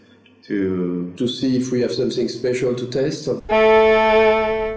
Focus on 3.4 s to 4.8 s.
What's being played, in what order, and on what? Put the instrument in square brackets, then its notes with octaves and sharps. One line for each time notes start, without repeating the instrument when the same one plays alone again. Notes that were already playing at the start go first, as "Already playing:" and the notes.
[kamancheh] A3 A4